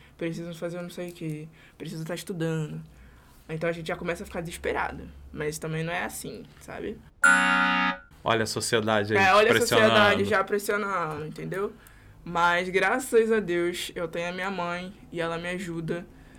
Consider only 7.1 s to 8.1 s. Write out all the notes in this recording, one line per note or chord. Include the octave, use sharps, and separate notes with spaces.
F#3 B3 C#4 F6 F#6